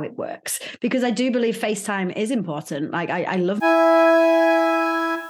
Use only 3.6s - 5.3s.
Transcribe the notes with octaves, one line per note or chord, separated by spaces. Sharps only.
E4 G#5